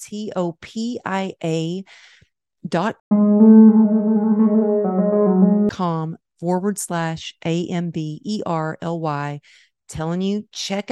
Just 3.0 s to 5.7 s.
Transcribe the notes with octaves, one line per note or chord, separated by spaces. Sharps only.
G#3
A3
G#3
A3
G#3
A3
G#3
A3
G#3
A3
G#3
A3
G#3
A3
G#3
F#3
G#3
G#3
F#3
G#3